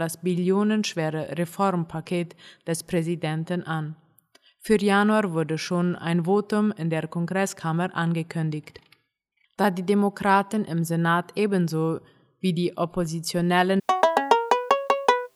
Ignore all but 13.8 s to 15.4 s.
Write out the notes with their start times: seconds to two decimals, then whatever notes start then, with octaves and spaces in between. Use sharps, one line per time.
13.89 F#4
14.03 E4
14.17 C#4
14.31 A#4
14.51 B4
14.71 C#5
14.90 C#5
15.08 B4